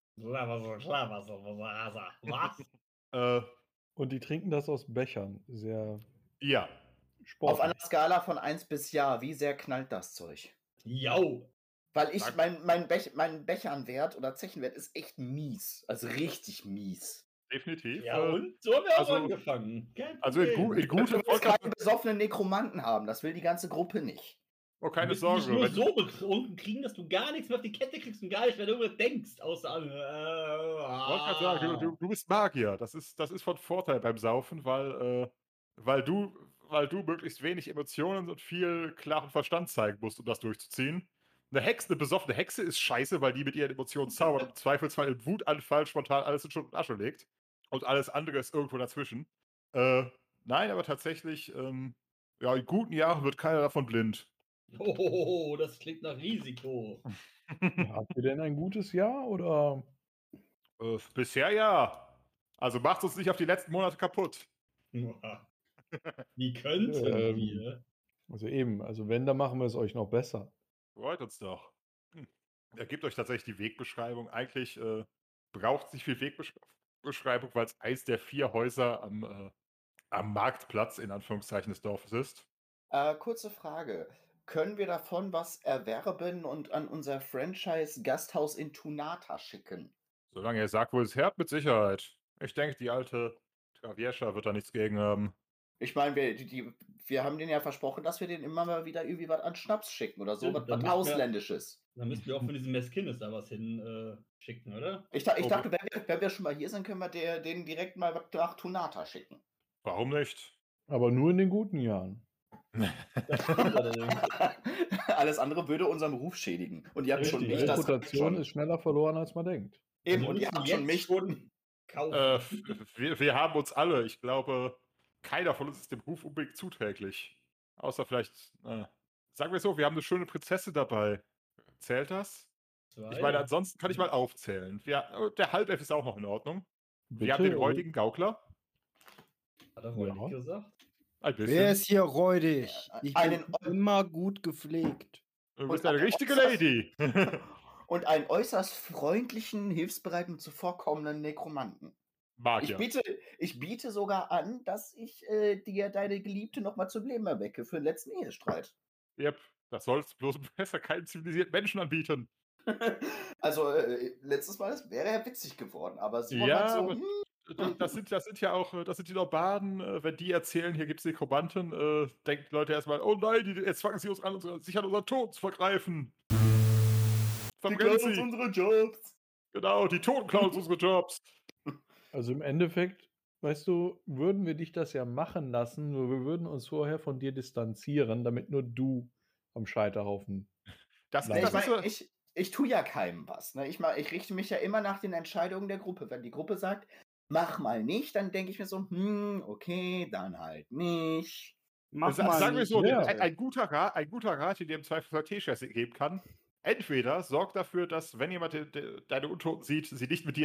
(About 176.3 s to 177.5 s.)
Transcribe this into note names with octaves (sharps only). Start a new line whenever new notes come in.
A2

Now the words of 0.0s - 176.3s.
Klar, klar, was, was? Äh, Und die trinken das aus Bechern. Sehr ja. sportlich. Auf einer Skala von 1 bis Ja, wie sehr knallt das Zeug? Jau! Weil ich, mein, mein, Bech, mein Bechernwert oder Zechenwert ist echt mies. Also richtig mies. Definitiv. Ja, äh, und so haben wir also- auch angefangen. Kein Also in, gu in Ich gute will keine besoffenen Nekromanten haben. Das will die ganze Gruppe nicht. Oh, keine Sorge. nicht nur wenn- so betrunken kriegen, dass du gar nichts mehr auf die Kette kriegst und gar nicht mehr darüber denkst, außer. Äh, Ich wollte gerade sagen, du, du, du bist Magier. Das ist, das ist von Vorteil beim Saufen, weil, äh, weil, du, weil du möglichst wenig Emotionen und viel klaren Verstand zeigen musst, um das durchzuziehen. Eine Hexe, eine besoffene Hexe ist scheiße, weil die mit ihren Emotionen zaubert und im Zweifelsfall im Wutanfall spontan alles in Schutt und Asche legt. Und alles andere ist irgendwo dazwischen. Äh, nein, aber tatsächlich, ähm, ja, in guten Jahren wird keiner davon blind. Oh, das klingt nach Risiko. Habt ihr denn ein gutes Jahr oder? Äh, bisher ja. Also macht uns nicht auf die letzten Monate kaputt. Wie könnten Ähm, wir? Also eben, also wenn, dann machen wir es euch noch besser. Freut uns doch. Hm. Er gibt euch tatsächlich die Wegbeschreibung. Eigentlich äh, braucht es nicht viel Wegbeschreibung, weil es eins der vier Häuser am, äh, am Marktplatz in Anführungszeichen des Dorfes ist. Äh, kurze Frage. Können wir davon was erwerben und an unser Franchise-Gasthaus in Tunata schicken? Solange er sagt, wo es her hat, mit Sicherheit. Ich denke, die alte Travierscha wird da nichts gegen haben. Ich meine, wir, die, die, wir haben denen ja versprochen, dass wir denen immer mal wieder irgendwie was an Schnaps schicken oder so, Ja, was, dann was müssen wir- Ausländisches. Da müssten wir auch von diesem Meskines da was hin äh, schicken, oder? Ich, ich Okay. dachte, wenn wir, wenn wir schon mal hier sind, können wir der, denen direkt mal was nach Tunata schicken. Warum nicht? Aber nur in den guten Jahren. Alles andere würde unseren Ruf schädigen. Und ihr habt schon Richtig, mich, das Reputation schon, ist schneller verloren, als man denkt. eben, Also und ihr habt schon mich. schon kaufen. Äh, wir, wir haben uns alle, ich glaube, keiner von uns ist dem Beruf unbedingt zuträglich. Außer vielleicht, äh, sagen wir so, wir haben eine schöne Prinzessin dabei. Zählt das? Zwei. Ich meine, ansonsten kann ich mal aufzählen. Wir, äh, der Halbelf ist auch noch in Ordnung. wir Bitte, haben den äh, räudigen Gaukler. Hat er wohl Ja. nicht gesagt? Ein bisschen. Wer ist hier räudig? Ich bin Einen- immer gut gepflegt. du bist eine ein richtige äußerst- Lady. Und einen äußerst freundlichen, hilfsbereiten, zuvorkommenden Nekromanten. Mag Ich ja. Ich biete sogar an, dass ich äh, dir deine Geliebte nochmal zum Leben erwecke für den letzten Ehestreit. Yep, das sollst bloß besser keinen zivilisierten Menschen anbieten. Also, äh, letztes Mal das wäre ja witzig geworden, aber Simon Ja, hat so, aber- hm, Das sind, das sind ja auch, äh, das sind die Norbaden, äh, wenn die erzählen, hier gibt es Nekromanten, äh, denken die Leute erstmal, oh nein, die, jetzt fangen sie uns an, sich an unseren Tod zu vergreifen.